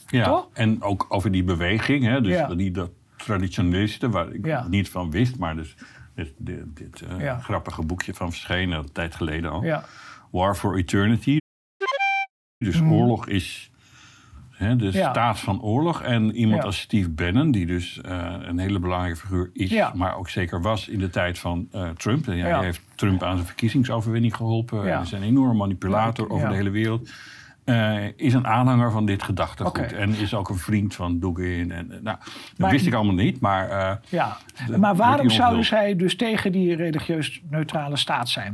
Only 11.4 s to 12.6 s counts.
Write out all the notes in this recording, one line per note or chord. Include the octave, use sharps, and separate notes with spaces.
G4
C6
C#5
G5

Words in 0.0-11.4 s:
Ja, Toch? en ook over die beweging. Hè? Dus die dat traditionalisten, waar ik niet van wist, maar dus dit, dit, dit uh, grappige boekje van verschenen, een tijd geleden al. War for Eternity.